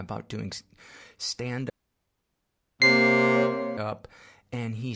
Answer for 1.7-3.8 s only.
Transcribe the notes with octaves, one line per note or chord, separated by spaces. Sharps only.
C3 A#3 C#5 C7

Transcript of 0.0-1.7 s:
about doing stand